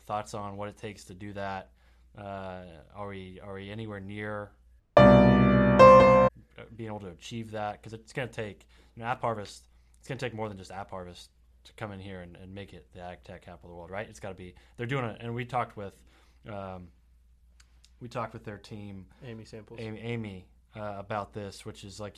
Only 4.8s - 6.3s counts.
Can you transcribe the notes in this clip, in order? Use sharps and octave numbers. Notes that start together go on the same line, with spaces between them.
C2 B2 D5
C5
C5